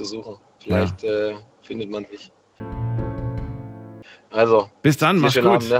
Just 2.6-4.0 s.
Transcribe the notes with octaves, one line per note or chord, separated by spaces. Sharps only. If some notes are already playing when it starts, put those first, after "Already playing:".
Already playing: A2 F3 A3 C#4
A#2
A2 C3 F3 A3 C#4
B2
C3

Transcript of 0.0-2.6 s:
suchen. Vielleicht äh, findet man sich.